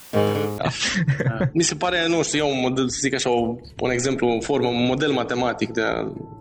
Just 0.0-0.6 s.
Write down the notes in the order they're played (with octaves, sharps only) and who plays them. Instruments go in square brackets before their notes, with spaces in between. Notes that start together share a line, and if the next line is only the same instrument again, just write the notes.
[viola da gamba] G#2 [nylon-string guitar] D#3
[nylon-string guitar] C#3
D3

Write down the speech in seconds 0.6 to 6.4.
Da. da. Mi se pare, nu știu, eu un model, să zic așa, un exemplu, în formă, un model matematic de a